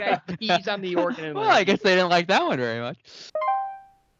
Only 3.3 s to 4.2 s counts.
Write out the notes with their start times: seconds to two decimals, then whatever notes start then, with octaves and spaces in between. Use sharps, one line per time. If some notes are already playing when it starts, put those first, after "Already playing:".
3.35 D#5
3.41 C6
3.48 G5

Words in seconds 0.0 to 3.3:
guy pees on the organ. And Well, I guess they didn't like that one very much.